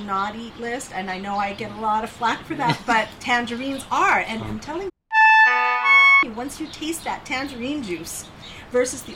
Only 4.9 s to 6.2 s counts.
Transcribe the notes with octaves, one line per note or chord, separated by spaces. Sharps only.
A5
B3
C#6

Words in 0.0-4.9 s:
not eat list, and I know I get a lot of flack for that, but tangerines are. And I'm telling